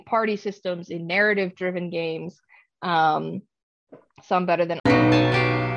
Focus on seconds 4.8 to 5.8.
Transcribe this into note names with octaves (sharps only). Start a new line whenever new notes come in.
B1 F#3 G3 D#4 B4
C#5 G#5 A5
F#3 G4 F5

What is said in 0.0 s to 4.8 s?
party systems, in narrative driven games. Um some better than